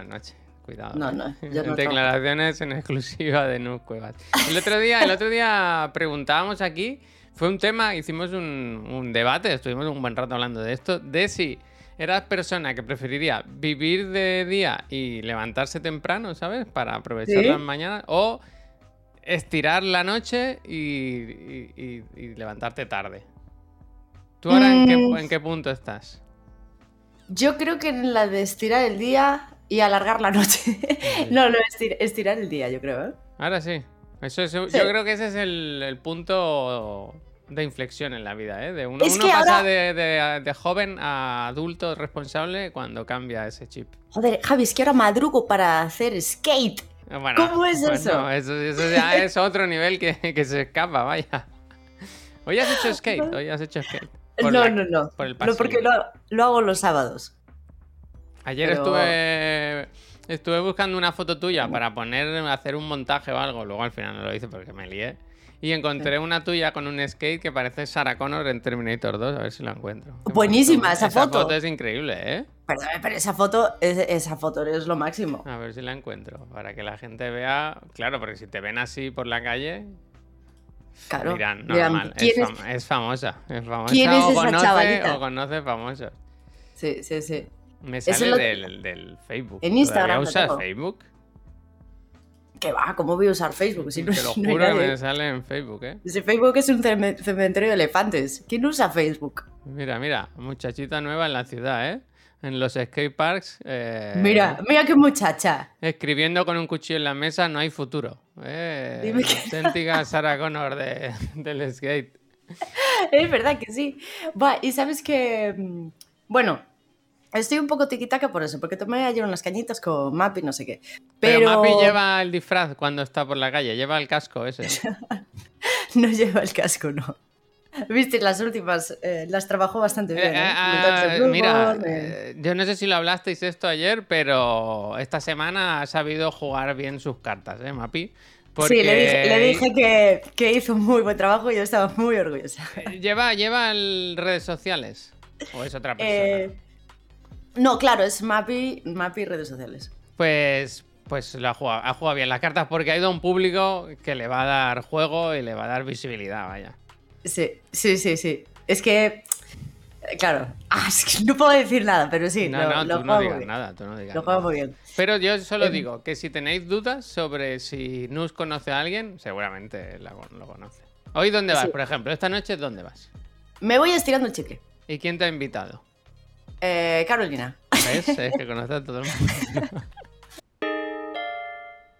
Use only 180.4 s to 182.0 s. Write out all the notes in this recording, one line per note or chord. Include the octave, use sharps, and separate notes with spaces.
D#4 G#4 A4 D#5
D5 F5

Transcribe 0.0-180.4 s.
noche. Cuidado. No, ¿eh? no, yo no Declaraciones en exclusiva de Nus Cuevas. El otro día, el otro día preguntábamos aquí, fue un tema, hicimos un, un debate, estuvimos un buen rato hablando de esto, de si eras persona que preferiría vivir de día y levantarse temprano, ¿sabes? Para aprovechar Sí. las mañanas, o estirar la noche y, y- y- y levantarte tarde. ¿Tú ahora en, qué, Mm. en qué punto estás? Yo creo que en la de estirar el día y alargar la noche. no, no, estir- estirar el día, yo creo, ¿eh? Ahora sí. Eso es- Sí. Yo creo que ese es el, el punto de inflexión en la vida, ¿eh? De uno, uno pasa ahora- de, de- de joven a adulto responsable cuando cambia ese chip. Joder, Javi, es que ahora madrugo para hacer skate. Bueno, ¿Cómo es bueno, eso? eso? eso ya es otro nivel que, que se escapa, vaya. Hoy has hecho skate, hoy has hecho skate. Por no, la- no, no. por el no, porque lo, lo hago los sábados. Ayer pero- estuve estuve buscando una foto tuya para poner hacer un montaje o algo, luego al final no lo hice porque me lié. Y encontré una tuya con un skate que parece Sarah Connor en Terminator 2, a ver si la encuentro. Buenísima esa foto. Esa foto es increíble, ¿eh? Perdón, pero esa foto, es- esa foto es lo máximo. A ver si la encuentro, para que la gente vea, claro, porque si te ven así por la calle, Claro. dirán, normal, ¿quién es, es? fam- es famosa, es famosa. ¿Quién es o esa conoce, chavalita? O conoce famosos. Sí, sí, sí. Me sale del, del Facebook. En Instagram ¿Todavía lo usas. Facebook? ¿Qué va? ¿Cómo voy a usar Facebook? Si no, Te lo no juro que nadie. me sale en Facebook, ¿eh? Si Facebook es un ceme- cementerio de elefantes. ¿Quién usa Facebook? Mira, mira, muchachita nueva en la ciudad, ¿eh? En los skateparks. eh, Mira, mira qué muchacha. Escribiendo con un cuchillo en la mesa, no hay futuro. Eh, Dime que- auténtica Sarah Connor de- del skate. Es verdad que sí. Buah, y sabes que. mm, Bueno, estoy un poco tiquitaca por eso, porque tomé ayer unas cañitas con Mapi, no sé qué. Pero, Pero, Mapi lleva el disfraz cuando está por la calle, lleva el casco ese. no lleva el casco, no. Viste, las últimas eh, las trabajó bastante bien. Eh, ¿eh? ah, el mira, eh. yo no sé si lo hablasteis esto ayer, pero esta semana ha sabido jugar bien sus cartas, ¿eh, Mapi? Sí, le dije, le dije que, que hizo un muy buen trabajo y yo estaba muy orgullosa. ¿Lleva, lleva el redes sociales? ¿O es otra persona? No, claro, es Mapi, Mapi redes sociales. Pues, pues lo ha jugado, ha jugado bien las cartas porque ha ido a un público que le va a dar juego y le va a dar visibilidad, vaya. Sí, sí, sí, sí. Es que, eh, claro, ah, es que no puedo decir nada, pero sí, no, lo, no, lo tú no digas nada, tú no digas Lo juego nada. muy bien. Pero yo solo Em. digo que si tenéis dudas sobre si Nus conoce a alguien, seguramente la lo conoce. Hoy, ¿dónde vas, Sí. por ejemplo? Esta noche, ¿dónde vas? Me voy estirando el chicle. ¿Y quién te ha invitado? Eh, Carolina. ¿Ves? Es que conoce a todo el mundo.